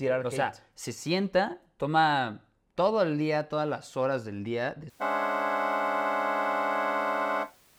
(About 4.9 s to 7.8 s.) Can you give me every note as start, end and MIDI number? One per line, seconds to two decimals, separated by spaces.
5.01 7.42 56
5.01 7.42 61
5.01 7.42 62
5.01 7.42 72
5.01 7.42 76
5.01 7.42 78